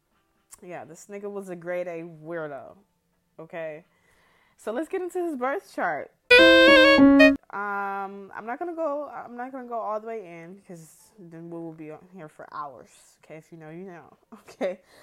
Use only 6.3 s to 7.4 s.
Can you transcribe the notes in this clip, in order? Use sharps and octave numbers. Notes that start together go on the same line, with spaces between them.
B4
E4 C5
D#4 C#5
C5
C#5
C#4
D#5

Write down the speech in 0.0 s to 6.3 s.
Yeah, this nigga was a grade A weirdo. Okay. So let's get into his birth chart.